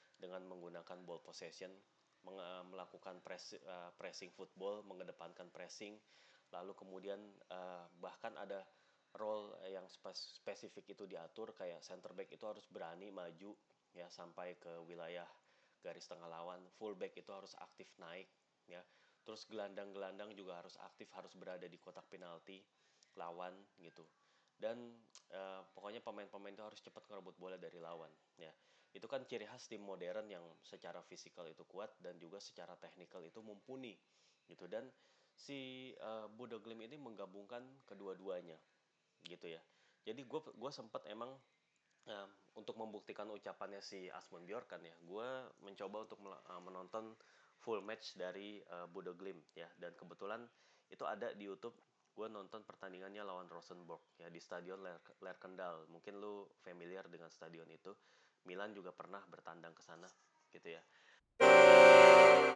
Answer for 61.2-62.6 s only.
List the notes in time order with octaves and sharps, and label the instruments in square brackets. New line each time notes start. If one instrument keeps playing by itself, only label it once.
[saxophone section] C3 F#3 D4 A#4 C5